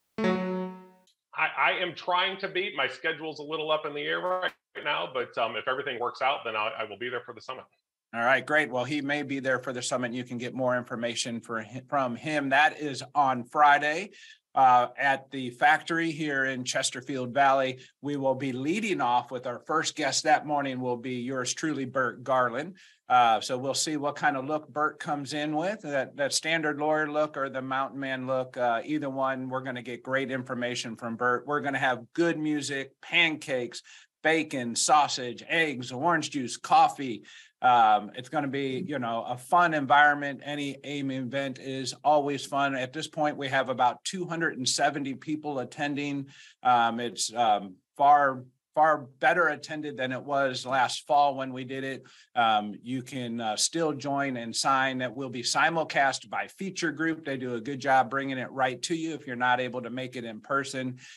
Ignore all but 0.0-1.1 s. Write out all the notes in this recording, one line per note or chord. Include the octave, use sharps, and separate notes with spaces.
A3
F#3
F#4
F#3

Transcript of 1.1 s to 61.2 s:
I, I am trying to beat. My schedule's a little up in the air right now, but um, if everything works out, then I, I will be there for the summit. All right, great. Well, he may be there for the summit. You can get more information for from him. That is on Friday uh, at the factory here in Chesterfield Valley. We will be leading off with our first guest that morning. Will be yours truly, Burt Garland. Uh, so we'll see what kind of look Burt comes in with that that standard lawyer look or the mountain man look. Uh, either one, we're going to get great information from Burt. We're going to have good music, pancakes, bacon, sausage, eggs, orange juice, coffee. Um, it's going to be, you know, a fun environment. Any AAIM event is always fun. At this point, we have about 270 people attending. Um, it's um, far far better attended than it was last fall when we did it. Um, you can uh, still join and sign. That will be simulcast by Feature Group. They do a good job bringing it right to you if you're not able to make it in person